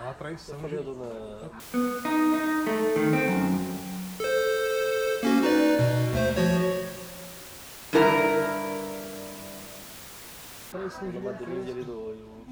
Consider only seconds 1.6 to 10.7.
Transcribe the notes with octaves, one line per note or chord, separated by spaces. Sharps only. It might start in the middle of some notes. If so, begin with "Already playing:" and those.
B3
D#4
D#4
A3
D#3
C4
F#2
A4 C5
A#3 C#4 F#4
D#4 B4 D5
B2
D2 A3 C5
F3 F#4 C#5
G2 D3 E4 A#4 A5 A#5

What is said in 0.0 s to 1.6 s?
uma traição. Eu falei de... na, é uma